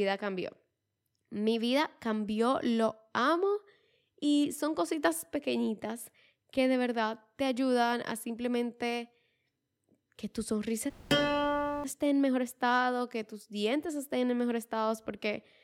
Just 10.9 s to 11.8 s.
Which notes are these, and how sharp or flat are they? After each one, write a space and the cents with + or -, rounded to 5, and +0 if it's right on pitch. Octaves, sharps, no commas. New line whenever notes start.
D4 -20